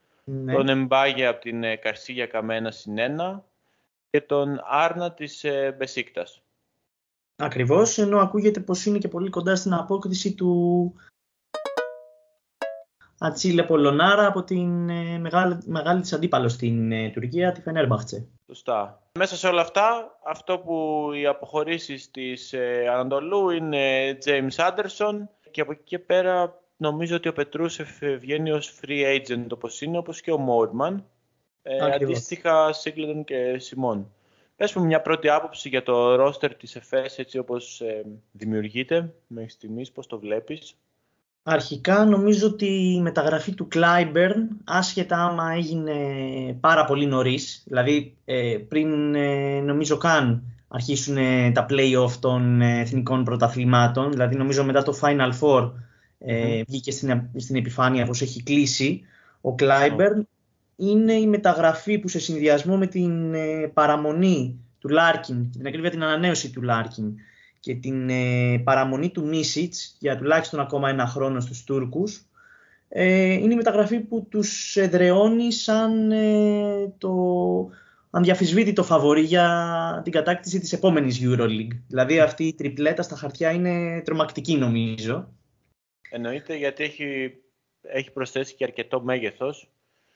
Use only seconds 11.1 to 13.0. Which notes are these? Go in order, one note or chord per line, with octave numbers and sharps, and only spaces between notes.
D#5
C#5
B4 D#5
C#5 E5